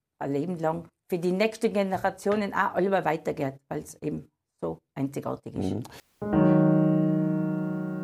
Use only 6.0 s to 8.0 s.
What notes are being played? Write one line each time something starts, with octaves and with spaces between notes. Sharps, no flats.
G#3
D#3 F#3